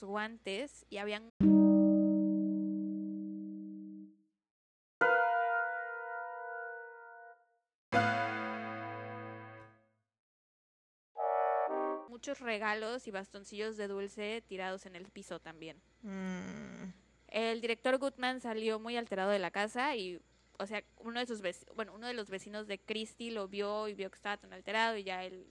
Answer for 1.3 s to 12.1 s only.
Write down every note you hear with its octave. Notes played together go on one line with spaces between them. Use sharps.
G3 D#4
A#4 B4 F5
A2 B3 F5 F#6
A#4 C#5 D5 E5 F#5 G#5
C4 D#4 G4 C#5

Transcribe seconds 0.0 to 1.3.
guantes y habían